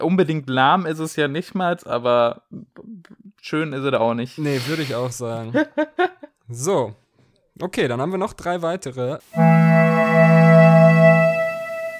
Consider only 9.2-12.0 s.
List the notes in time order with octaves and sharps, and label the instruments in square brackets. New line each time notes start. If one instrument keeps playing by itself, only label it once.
[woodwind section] E3 A3 [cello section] E5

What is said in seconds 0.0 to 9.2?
unbedingt lahm ist es ja nicht mal, aber schön ist es auch nicht. Nee, würde ich auch sagen. so. Okay, dann haben wir noch drei weitere.